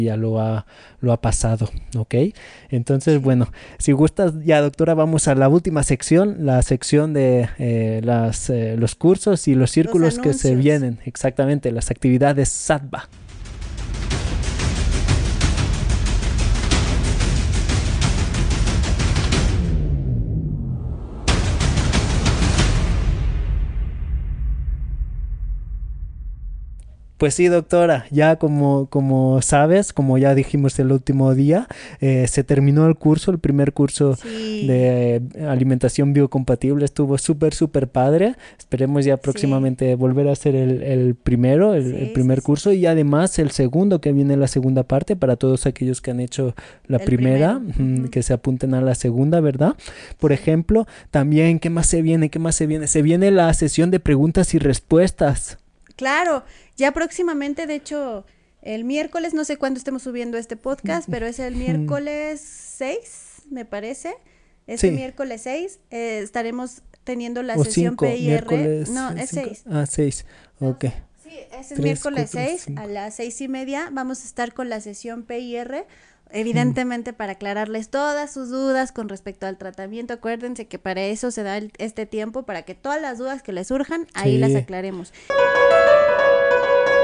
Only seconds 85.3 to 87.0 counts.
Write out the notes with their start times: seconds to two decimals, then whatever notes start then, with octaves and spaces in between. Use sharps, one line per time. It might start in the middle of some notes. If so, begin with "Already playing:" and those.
Already playing: C#5
85.38 B4
85.55 C#5
85.71 E5
85.87 D5
86.08 B4
86.19 C#5
86.51 B4
86.63 C#5
86.75 B4
86.86 C#5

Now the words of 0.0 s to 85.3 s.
ya lo ha, lo ha pasado, ¿ok? Entonces, bueno, si gustas ya doctora, vamos a la última sección, la sección de eh, las, eh, los cursos y los círculos que se vienen, exactamente, las actividades SATBA. Pues sí, doctora, ya como, como sabes, como ya dijimos el último día, eh, se terminó el curso, el primer curso de alimentación biocompatible, estuvo súper, súper padre. Esperemos ya próximamente volver a hacer el, primero, el, primer curso y además el segundo, que viene la segunda parte para todos aquellos que han hecho la primera, que se apunten a la segunda, ¿verdad? Por ejemplo, también, ¿qué más se viene? ¿Qué más se viene? Se viene la sesión de preguntas y respuestas. Claro, ya próximamente, de hecho, el miércoles, no sé cuándo estemos subiendo este podcast, pero es el miércoles 6, me parece. Este miércoles 6 eh, estaremos teniendo la sesión PIR. No, es 6. Ah, 6, ok. Sí, es el miércoles 6 a las seis y media. Vamos a estar con la sesión PIR evidentemente para aclararles todas sus dudas con respecto al tratamiento. Acuérdense que para eso se da este tiempo, para que todas las dudas que les surjan, ahí las aclaremos.